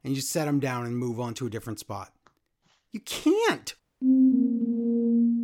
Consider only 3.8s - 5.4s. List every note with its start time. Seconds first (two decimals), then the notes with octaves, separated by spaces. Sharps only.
4.02 C4
4.32 A#3
4.61 A#3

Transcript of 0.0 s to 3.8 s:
And you just set them down and move on to a different spot. You can't.